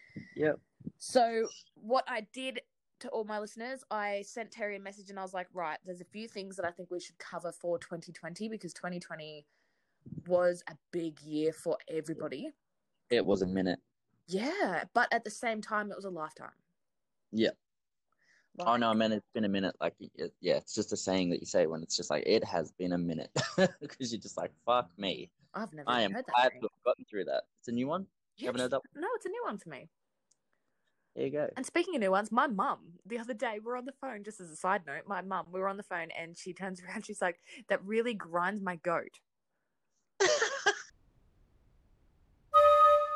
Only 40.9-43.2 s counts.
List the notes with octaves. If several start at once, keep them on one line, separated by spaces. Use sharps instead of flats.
D5 D#6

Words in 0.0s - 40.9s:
Yep. So what I did to all my listeners, I sent Terry a message and I was like, right, there's a few things that I think we should cover for 2020 because 2020 was a big year for everybody. It was a minute. Yeah, but at the same time, it was a lifetime. Yeah. Oh, like, Oh no, I mean it's been a minute. Like, it, yeah, it's just a saying that you say when it's just like it has been a minute because you're just like fuck me. I've never I am heard that. glad to have gotten through that. It's a new one. You haven't heard that? No, it's a new one for me. There you go. And speaking of new ones, my mum the other day we are on the phone. Just as a side note, my mum we were on the phone and she turns around. She's like, "That really grinds my goat."